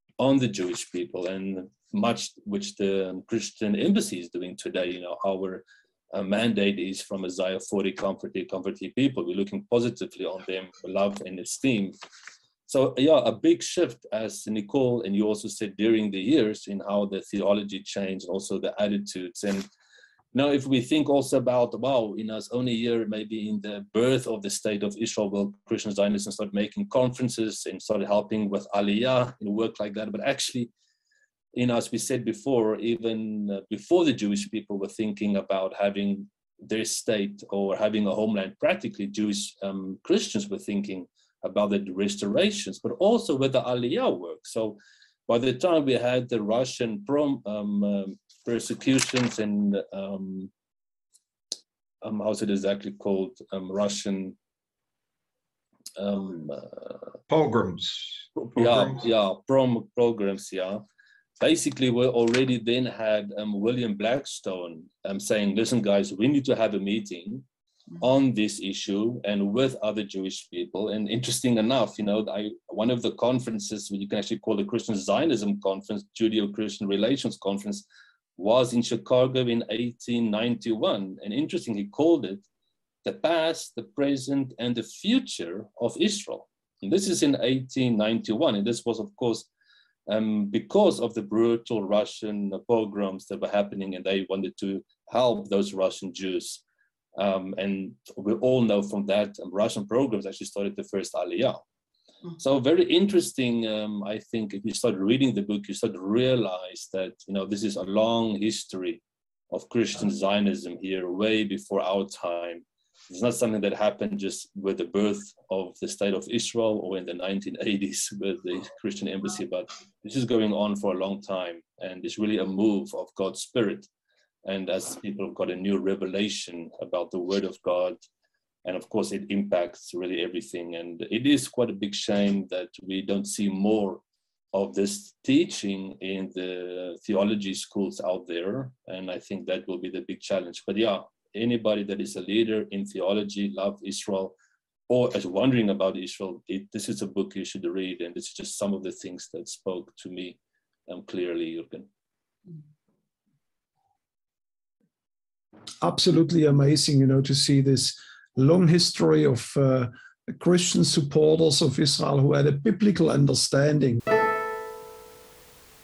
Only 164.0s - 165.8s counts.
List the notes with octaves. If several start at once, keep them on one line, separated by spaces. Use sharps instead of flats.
A4 B4 E5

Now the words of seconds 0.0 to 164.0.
on the Jewish people, and much which the Christian embassy is doing today. You know, our uh, mandate is from Isaiah 40, comfort the comfort the people. We're looking positively on them, love and esteem. So yeah, a big shift, as Nicole and you also said during the years, in how the theology changed, also the attitudes and now, if we think also about, wow, in us only year, maybe in the birth of the state of Israel, well, Christian Zionism started making conferences and started helping with Aliyah and work like that. But actually, you know, as we said before, even uh, before the Jewish people were thinking about having their state or having a homeland, practically Jewish um, Christians were thinking about the restorations, but also with the Aliyah work. So by the time we had the Russian prom, um, um, persecutions and um, um, how's it exactly called? Um, Russian um, uh, pogroms. Yeah, yeah, prom programs. Yeah, basically, we already then had um, William Blackstone um, saying, "Listen, guys, we need to have a meeting." on this issue and with other Jewish people. And interesting enough, you know, I one of the conferences you can actually call the Christian Zionism conference, Judeo-Christian Relations Conference, was in Chicago in 1891. And interesting, he called it the past, the present, and the future of Israel. And this is in 1891. And this was, of course, um, because of the brutal Russian pogroms that were happening, and they wanted to help those Russian Jews. Um, and we all know from that um, Russian pogroms actually started the first Aliyah. So very interesting. Um, I think if you start reading the book, you start to realize that you know this is a long history of Christian Zionism here, way before our time. It's not something that happened just with the birth of the state of Israel or in the 1980s with the Christian embassy, but this is going on for a long time, and it's really a move of God's Spirit. And as people have got a new revelation about the Word of God and of course it impacts really everything. And it is quite a big shame that we don't see more of this teaching in the theology schools out there. And i think that will be the big challenge. But yeah anybody that is a leader in theology love israel or is wondering about israel it, this is a book you should read and it's just some of the things that spoke to me um, clearly jürgen absolutely amazing you know to see this long history of uh, Christian supporters of Israel who had a biblical understanding.